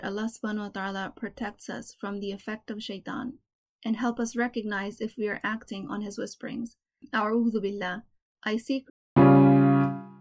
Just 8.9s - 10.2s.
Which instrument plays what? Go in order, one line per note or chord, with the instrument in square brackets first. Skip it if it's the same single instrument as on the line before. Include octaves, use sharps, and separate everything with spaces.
[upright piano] C#3 G3 C#4 F4